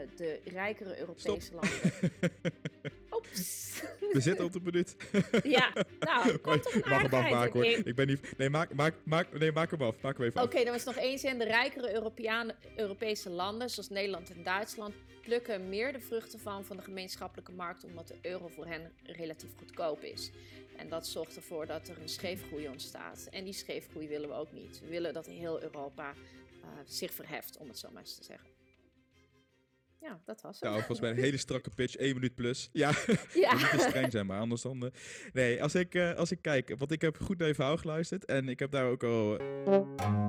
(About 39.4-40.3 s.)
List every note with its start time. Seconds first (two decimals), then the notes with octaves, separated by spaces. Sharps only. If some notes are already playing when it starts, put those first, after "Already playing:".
Already playing: C#3
39.67 G3
39.99 G2
40.02 G#2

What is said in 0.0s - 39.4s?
de rijkere Europese landen. Oeps. We zitten op de minuut. ja, nou, komt toch Mag hem afmaken hoor. Ik ben niet... Nee, maak, maak, maak, nee, maak hem af. Maak hem even. Oké, dan was nog één zin. De rijkere Europeanen, Europese landen, zoals Nederland en Duitsland, plukken meer de vruchten van van de gemeenschappelijke markt, omdat de euro voor hen relatief goedkoop is. En dat zorgt ervoor dat er een scheefgroei ontstaat. En die scheefgroei willen we ook niet. We willen dat heel Europa eh, zich verheft, om het zo maar eens te zeggen. Ja, dat was het. Nou, volgens mij een hele strakke pitch, één minuut plus. Ja, ja. niet te streng zijn, maar anders dan... eh, Nee, als ik, eh, als ik kijk, want ik heb goed naar je verhaal geluisterd. En ik heb daar ook al...